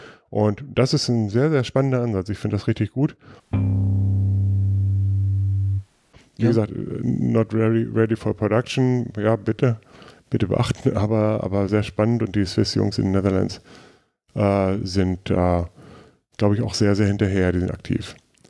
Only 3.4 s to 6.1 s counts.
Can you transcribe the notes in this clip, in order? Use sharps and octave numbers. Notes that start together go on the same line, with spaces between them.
G2 C4